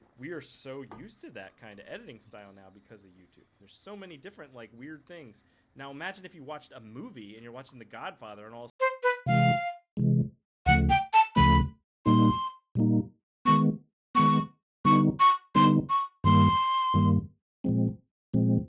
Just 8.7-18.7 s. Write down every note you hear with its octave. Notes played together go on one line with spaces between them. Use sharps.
C5
B4
C3 E3 G#3 F5
C3 E3 G#3
D2 C#3 F3 A3 F#5
G5
A5
D2 C#3 F3 A3 B5
A#2 G3 A#3 D#4 C6
A#2 G3 A#3 D#4
D#3 G#3 B3 C#6
D#3 G#3 B3 C#6
D3 G3 B3 D#4 C#6
C#6
D3 G3 B3 D#4 C6
C#6
G2 D#3 G3 A#3 C6
G2 D#3 G3 A#3
A#2 F3 G#3 C4
A#2 F3 G#3 C4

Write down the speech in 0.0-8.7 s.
we are so used to that kind of editing style now because of YouTube. There's so many different like weird things. Now imagine if you watched a movie and you're watching The Godfather and all of